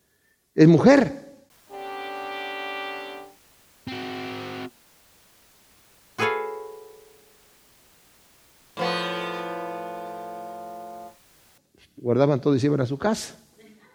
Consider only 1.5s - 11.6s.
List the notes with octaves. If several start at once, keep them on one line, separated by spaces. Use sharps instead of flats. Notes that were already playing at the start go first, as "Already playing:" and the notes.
D3 B3 C#4 D4 G4
C4 F#4
F#4 G#4 A4 B4 C#5 F5
A2 F3 B3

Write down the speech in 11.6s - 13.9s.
guardaban todo y se iban a su casa.